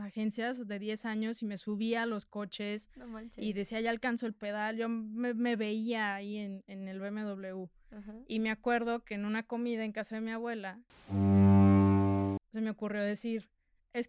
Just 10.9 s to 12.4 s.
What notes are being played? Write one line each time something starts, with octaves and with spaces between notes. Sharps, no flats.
G2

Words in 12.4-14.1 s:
se me ocurrió decir, es